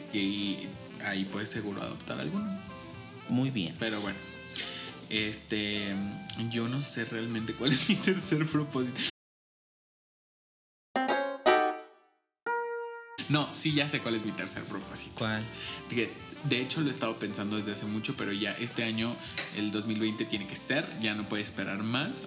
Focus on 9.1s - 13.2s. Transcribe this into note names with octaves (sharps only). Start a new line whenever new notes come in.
C4
C#4 C5 C#5
D#4 F#4 G4 A4
A#4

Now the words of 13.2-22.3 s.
No, sí, ya sé cuál es mi tercer propósito. ¿Cuál? Que, De hecho, lo he estado pensando desde hace mucho, pero ya este año, el 2020, tiene que ser, ya no puede esperar más.